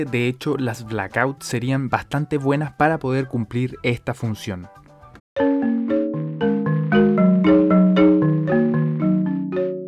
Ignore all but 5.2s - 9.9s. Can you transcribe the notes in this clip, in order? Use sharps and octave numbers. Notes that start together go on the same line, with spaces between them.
C#4 A#4 C#5
A#3
D#4 G#4 C#5
D#3
G#3 C#4 A#4
D#3
G#3 F#4 A#4
F#3
D#4 G#4 C#5
F#3
D#4 G#4 C#5
D#3
A#3 F#4 C#5
D#3
F#3 D#4
C#4
F#4 C#5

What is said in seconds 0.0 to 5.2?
De hecho las blackouts serían bastante buenas para poder cumplir esta función.